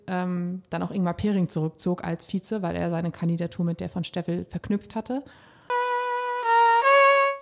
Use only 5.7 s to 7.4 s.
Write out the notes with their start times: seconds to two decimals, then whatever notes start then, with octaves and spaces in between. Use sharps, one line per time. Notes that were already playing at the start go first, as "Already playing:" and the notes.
Already playing: B4
6.45 A#4
6.83 C#5